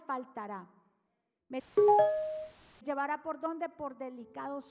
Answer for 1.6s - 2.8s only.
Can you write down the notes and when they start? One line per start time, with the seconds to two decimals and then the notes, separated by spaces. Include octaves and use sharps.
1.77 G#4
1.88 G#5
1.99 D#5